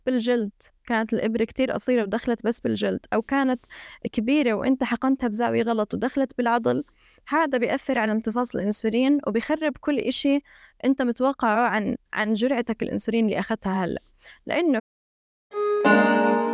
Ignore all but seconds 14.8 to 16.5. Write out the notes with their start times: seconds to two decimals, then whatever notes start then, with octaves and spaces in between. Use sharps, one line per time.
15.53 G#4
15.85 G#3 A#3 D4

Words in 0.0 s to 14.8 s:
بالجلد. كانت الإبرة كتير قصيرة ودخلت بس بالجلد أو كانت كبيرة وإنت حقنتها بزاوية غلط ودخلت بالعضل. هذا بيأثر على امتصاص الأنسولين وبيخرب كل إشي أنت متوقعه عن عن جرعتك الأنسولين اللي أخذتها هلأ. لأنه